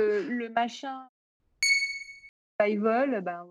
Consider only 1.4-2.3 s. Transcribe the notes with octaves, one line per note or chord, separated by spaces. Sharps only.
C#7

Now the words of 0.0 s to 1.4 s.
Le, le machin